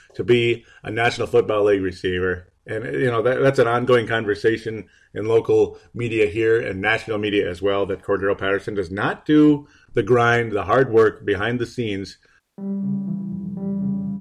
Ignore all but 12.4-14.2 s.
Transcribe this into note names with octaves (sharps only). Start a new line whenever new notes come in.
G3
C#3
E3
F2
G3
C#3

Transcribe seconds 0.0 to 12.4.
to be a National Football League receiver. And, you know, that, that's an ongoing conversation in local media here and national media as well that Cordarrelle Patterson does not do the grind, the hard work behind the scenes